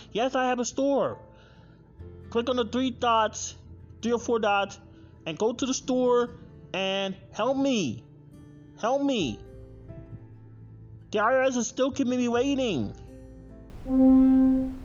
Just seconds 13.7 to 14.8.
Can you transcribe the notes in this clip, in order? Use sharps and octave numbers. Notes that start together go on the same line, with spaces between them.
C4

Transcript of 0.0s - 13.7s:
Yes, I have a store. Click on the three dots, three or four dots, and go to the store and help me. Help me. The IRS is still keeping me waiting.